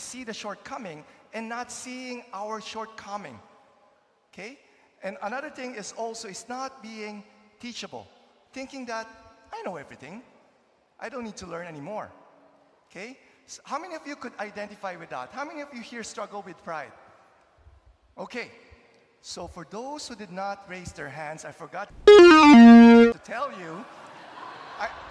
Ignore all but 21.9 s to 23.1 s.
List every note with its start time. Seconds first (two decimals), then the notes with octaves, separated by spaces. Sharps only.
22.07 G#4
22.19 F4
22.31 D#4
22.43 D4
22.53 A#3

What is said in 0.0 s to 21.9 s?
see the shortcoming and not seeing our shortcoming. Okay? And another thing is also is not being teachable, thinking that I know everything. I don't need to learn anymore. Okay? So how many of you could identify with that? How many of you here struggle with pride? Okay. So for those who did not raise their hands, I forgot